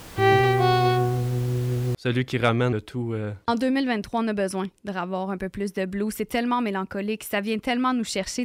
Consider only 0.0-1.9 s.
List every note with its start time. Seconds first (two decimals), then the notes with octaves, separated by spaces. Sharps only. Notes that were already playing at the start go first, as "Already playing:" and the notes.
0.18 A2 G4
0.32 C3
0.38 B2
0.59 F#4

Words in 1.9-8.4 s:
celui qui ramène le tout. euh, En 2023, on a besoin de revoir un peu plus de blues. C'est tellement mélancolique, ça vient tellement nous chercher.